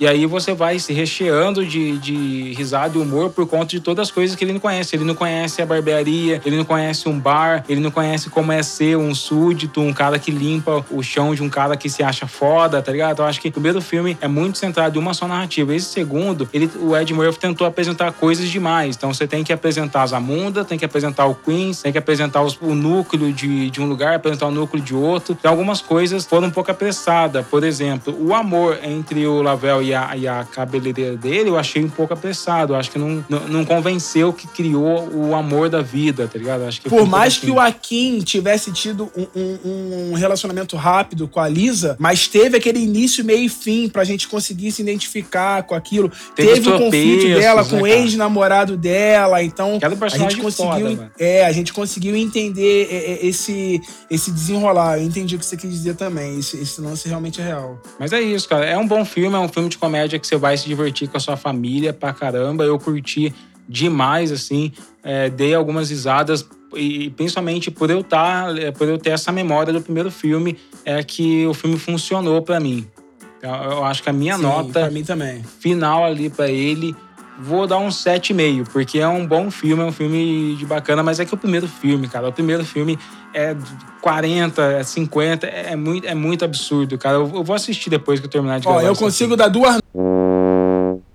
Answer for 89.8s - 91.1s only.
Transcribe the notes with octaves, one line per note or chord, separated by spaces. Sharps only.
F#2